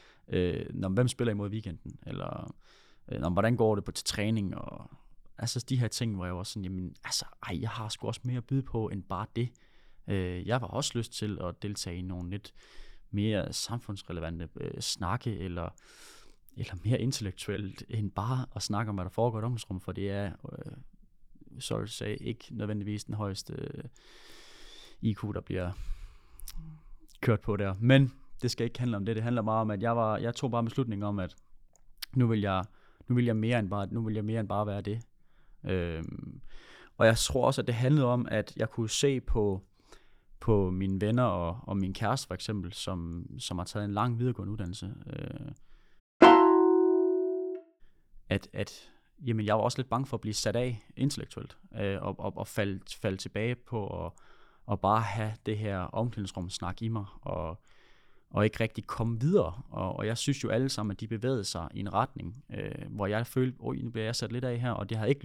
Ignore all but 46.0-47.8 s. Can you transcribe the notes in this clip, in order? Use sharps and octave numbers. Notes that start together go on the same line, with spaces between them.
E4 F#4 F5 A5 A#5 C6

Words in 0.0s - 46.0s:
øh, når, hvem spiller imod weekenden, eller øh, når, hvordan går det på til træning, og altså de her ting, hvor jeg var sådan, jamen altså, ej, jeg har sgu også mere at byde på, end bare det. Øh, jeg var også lyst til at deltage i nogle lidt mere samfundsrelevante øh, snakke, eller, eller mere intellektuelt, end bare at snakke om, hvad der foregår i omklædningsrummet, for det er, øh, Sol sagde, ikke nødvendigvis den højeste øh, IQ, der bliver kørt på der. Men det skal ikke handle om det. Det handler bare om, at jeg, var, jeg tog bare beslutningen om, at nu vil jeg, nu vil jeg mere end bare, nu vil jeg mere end bare være det. Øhm, og jeg tror også, at det handlede om, at jeg kunne se på på mine venner og, og min kæreste for eksempel, som, som har taget en lang videregående uddannelse, øh,